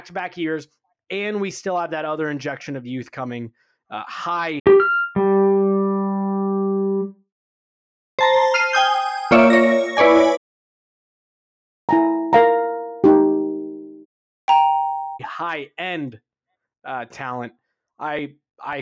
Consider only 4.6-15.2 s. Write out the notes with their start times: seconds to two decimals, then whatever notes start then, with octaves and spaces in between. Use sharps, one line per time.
4.67 G4
4.80 F6
5.16 G3
8.19 C5 A5 A#5
8.54 F6 C7 D#7
8.73 G5 G#5 D#6 G6
9.31 A#3 F4 C#5 D5 E5
9.50 C#5 A#6
9.97 E4 B4 C#5 D5 G#5
11.89 E4 G#5 A#5
12.33 A#4 F5 A#5
13.04 D#4 G4
14.48 G5 A#5